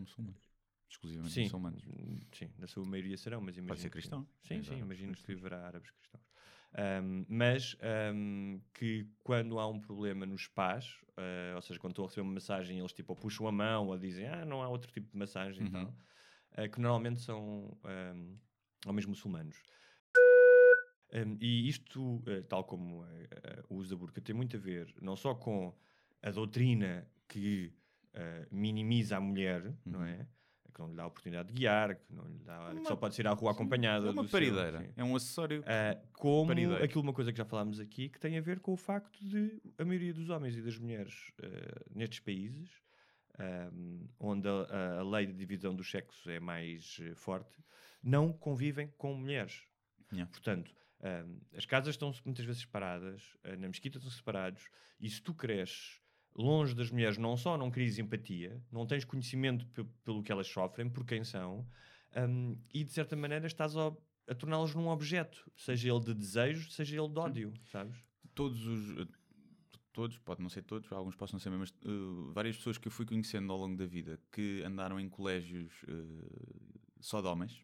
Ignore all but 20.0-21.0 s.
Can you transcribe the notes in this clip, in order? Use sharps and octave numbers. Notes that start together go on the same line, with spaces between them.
B4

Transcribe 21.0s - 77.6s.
E isto, uh, tal como o uso da burca, tem muito a ver não só com a doutrina que minimiza a mulher, não Uhum. é? Que não lhe dá a oportunidade de guiar, que, não lhe dá, que só pode ser à rua acompanhada. É uma seu- parideira. sim. É um acessório. Uh, como Parideiro. aquilo, uma coisa que já falámos aqui, que tem a ver com o facto de a maioria dos homens e das mulheres uh, nestes países, um, onde a, a lei de divisão dos sexos é mais eh, forte, não convivem com mulheres. Yeah. Portanto, as casas estão muitas vezes separadas, uh, na mesquita estão separados, e se tu cresces longe das mulheres, não só não crias empatia, não tens conhecimento pe- pelo que elas sofrem, por quem são, hum, e de certa maneira estás a, a torná-los num objeto, seja ele de desejo, seja ele de ódio, sabes? todos os. Todos, pode não ser todos, alguns possam ser, mas uh, várias pessoas que eu fui conhecendo ao longo da vida que andaram em colégios uh, só de homens